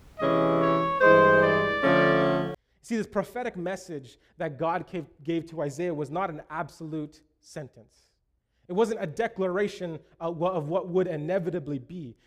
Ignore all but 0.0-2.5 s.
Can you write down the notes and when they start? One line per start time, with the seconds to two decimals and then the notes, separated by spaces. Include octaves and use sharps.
0.19 C3 E3 G#3 C#4 D#5
0.60 C#5
1.01 G2 E3 G#3 C5
1.43 D5
1.83 D3 F3 A3 C#4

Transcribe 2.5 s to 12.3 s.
See, this prophetic message that God gave, gave to Isaiah was not an absolute sentence. It wasn't a declaration of what would inevitably be.